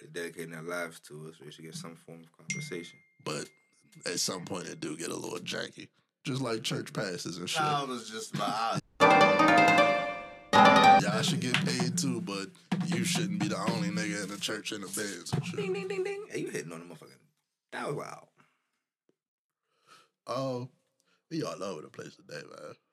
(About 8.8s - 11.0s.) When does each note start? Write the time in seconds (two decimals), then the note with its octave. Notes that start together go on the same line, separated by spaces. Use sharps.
9.00 D#3 G3 B3 D4 D5
9.10 C5
9.21 D5
9.39 D#4
9.48 F4
9.58 C5
9.68 C5
9.78 D5
10.53 B2 G#3 C4 D#5
10.65 D5
10.76 D#5
10.84 G5